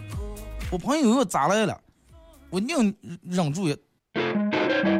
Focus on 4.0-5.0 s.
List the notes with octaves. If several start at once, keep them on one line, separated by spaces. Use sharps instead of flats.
A3 F4 G4 A4
G#3
D#4 F4 F#4 A4 C5 D#5
D#4 C5 C#5
G3 E4 D#5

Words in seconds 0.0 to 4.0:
我朋友又咋来了？我宁忍住，